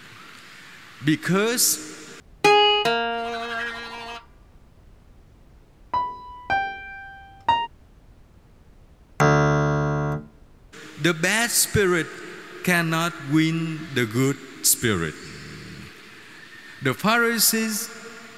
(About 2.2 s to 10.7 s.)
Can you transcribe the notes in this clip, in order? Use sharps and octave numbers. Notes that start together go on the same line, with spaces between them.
G#4
A#3
B5
G5
A#5
D2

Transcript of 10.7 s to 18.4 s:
the bad spirit cannot win the good spirit. The Pharisees,